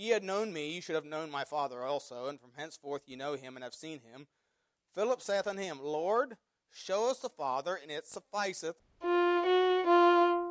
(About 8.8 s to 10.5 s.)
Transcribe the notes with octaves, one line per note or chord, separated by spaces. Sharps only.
F4
F#4
F4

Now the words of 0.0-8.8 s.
ye had known me, ye should have known my Father also, and from henceforth ye know him and have seen him. Philip saith unto him, Lord, show us the Father, and it sufficeth,